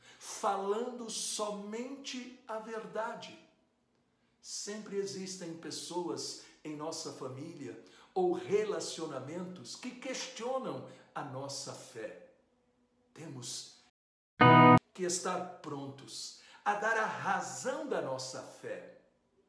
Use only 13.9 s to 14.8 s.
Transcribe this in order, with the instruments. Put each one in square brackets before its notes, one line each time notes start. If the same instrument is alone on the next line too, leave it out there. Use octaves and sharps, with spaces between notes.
[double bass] B2 E3 [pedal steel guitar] B3 D#4 B4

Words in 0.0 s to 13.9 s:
falando somente a verdade. Sempre existem pessoas em nossa família ou relacionamentos que questionam a nossa fé. Temos